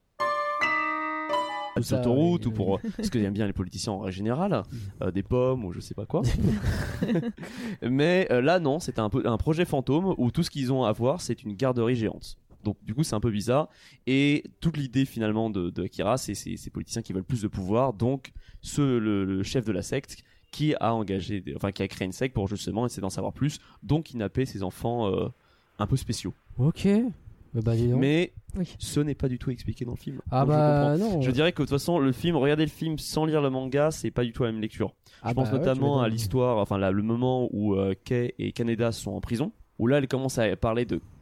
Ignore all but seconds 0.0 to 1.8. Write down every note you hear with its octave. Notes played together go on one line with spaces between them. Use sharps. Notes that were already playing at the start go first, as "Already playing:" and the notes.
D5 C6 D6
D#4 B6 E7
D5 B5
G#5